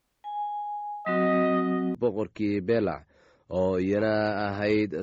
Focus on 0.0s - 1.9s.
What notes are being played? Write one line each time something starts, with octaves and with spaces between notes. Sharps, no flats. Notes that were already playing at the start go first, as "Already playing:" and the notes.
G#5
F#3 C4 F#4 D#5